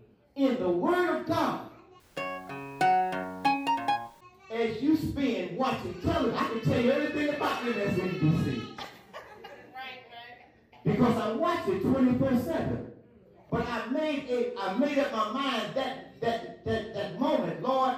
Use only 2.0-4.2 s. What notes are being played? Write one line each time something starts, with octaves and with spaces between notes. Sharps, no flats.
F#2 C#5
C#3
F#3 F#5
F#2
C#4 G#5
A#5
A#2
G#5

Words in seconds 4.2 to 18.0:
as you spend watching television, I can tell you everything about MSNBC. Because I watch it 24 7. But I made it, I made up my mind that that that that moment, Lord,